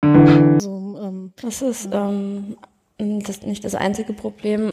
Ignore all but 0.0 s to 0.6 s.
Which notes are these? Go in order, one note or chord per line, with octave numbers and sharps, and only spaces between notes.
D3
D3 E3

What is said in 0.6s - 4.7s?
So, ähm, das ist ähm, das ist nicht das einzige Problem.